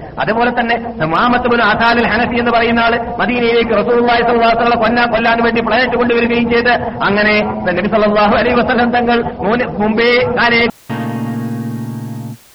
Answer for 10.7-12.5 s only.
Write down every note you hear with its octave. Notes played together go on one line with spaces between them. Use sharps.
A#2 C#3 A3 A#3 D#4